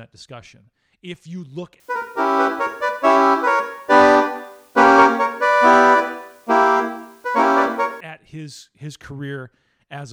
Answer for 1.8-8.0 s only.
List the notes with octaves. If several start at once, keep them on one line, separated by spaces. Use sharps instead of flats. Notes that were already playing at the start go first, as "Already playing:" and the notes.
B4
A#4
C#4 E4 G4 A#4
B4
A#4 C#5
B4 D5
C#4 E4 G4 C#5 E5
B4
A#4 C#5
B3 D4 G4 B4 D5
A#3 C#4 G4 B4
A#4 C#5
A#4 C#5
B4 D5
B3 E4 G4
A#3 E4 G4
B4
A#3 C#4 E4 G4 A#4 C#5
B4 D5
A#4 C#5